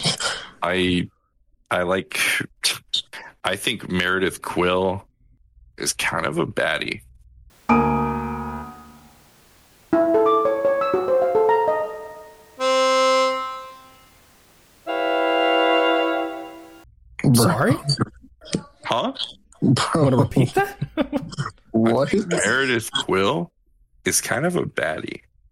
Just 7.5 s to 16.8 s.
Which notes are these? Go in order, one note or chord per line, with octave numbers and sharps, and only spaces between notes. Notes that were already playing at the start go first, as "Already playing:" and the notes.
D2 A#3 G#5 D#6 D7
E4
A4
D6
C#5
C#5
E6
F#4
C5
F5
A4
A#5
D#5
C4
E4 G4 B4 C#5 E5 F5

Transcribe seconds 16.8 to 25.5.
Sorry, Huh? Want to repeat that? what? Meredith Quill is kind of a baddie.